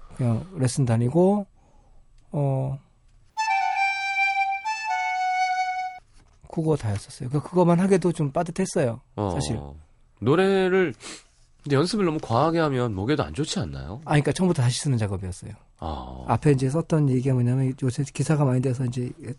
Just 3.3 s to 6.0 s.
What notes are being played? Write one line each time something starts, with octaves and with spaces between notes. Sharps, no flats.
A5
G5
F#5
A5
G5
A5
F#5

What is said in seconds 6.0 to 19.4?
그거 다 했었어요. 그- 그거만 하게도 좀 빠듯했어요. 어, 사실. 노래를 근데 연습을 너무 과하게 하면 목에도 안 좋지 않나요? 아, 그러니까 처음부터 다시 쓰는 작업이었어요. 아. 앞에 이제 썼던 얘기가 뭐냐면 요새 기사가 많이 돼서 이제